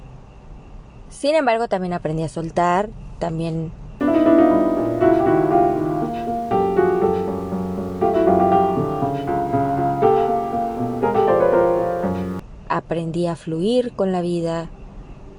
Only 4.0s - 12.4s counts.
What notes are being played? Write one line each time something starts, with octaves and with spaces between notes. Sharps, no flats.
B3 D4
E4
D#4
B3 D4 E4
D#4 F4
G3
A#2
C#2 E4 F#4
G4
D#3 E4 F#4
C#2 F4 G4
D#3
A#3
A#3
F#2 G4 A4
F3 F#4 G#4
F#2 G4 A4
F#2
F#2
F#2
A3 F4 G4
E4 F#4
F#2 F4 G4
F4 G4
F3 F4 G4
D3
C#3
C#2
C#3
C#2
A#3 G4 A4
A#3
A#3
B2
G#3 G#4 A#4
G4 A4
F3 C5 D5
B4 C#5
F3 A#4 C5
F3
F#2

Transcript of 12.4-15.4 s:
aprendí a fluir con la vida.